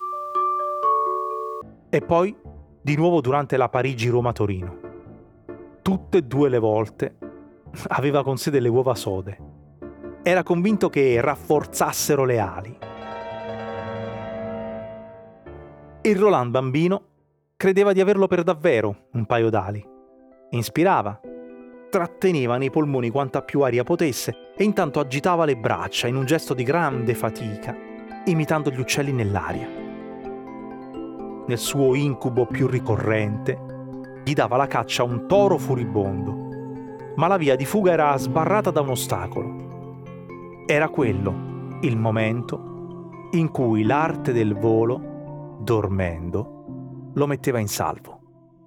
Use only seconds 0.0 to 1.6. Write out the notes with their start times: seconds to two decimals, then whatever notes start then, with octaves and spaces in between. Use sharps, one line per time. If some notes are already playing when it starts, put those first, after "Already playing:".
Already playing: F#4 D6
0.12 D5
0.35 F#4 D6
0.59 D5
0.83 A4 C#6
1.06 F#4
1.31 A4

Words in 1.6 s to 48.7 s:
e poi di nuovo durante la Parigi-Roma-Torino. Tutte e due le volte aveva con sé delle uova sode. Era convinto che rafforzassero le ali. Il Roland bambino credeva di averlo per davvero un paio d'ali. Inspirava, tratteneva nei polmoni quanta più aria potesse e intanto agitava le braccia in un gesto di grande fatica, imitando gli uccelli nell'aria. Nel suo incubo più ricorrente, gli dava la caccia a un toro furibondo, ma la via di fuga era sbarrata da un ostacolo. Era quello il momento in cui l'arte del volo, dormendo, lo metteva in salvo.